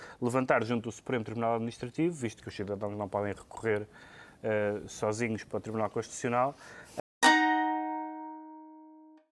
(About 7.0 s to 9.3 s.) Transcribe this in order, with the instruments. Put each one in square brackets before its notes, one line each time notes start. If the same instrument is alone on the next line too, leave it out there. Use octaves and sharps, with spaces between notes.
[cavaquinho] D#4 F#5 A#5